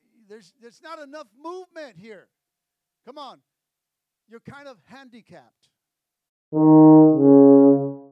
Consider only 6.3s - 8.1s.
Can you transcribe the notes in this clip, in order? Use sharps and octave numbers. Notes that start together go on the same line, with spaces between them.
D#3
C#3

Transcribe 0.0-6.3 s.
there's, there's not enough movement here. Come on. You're kind of handicapped.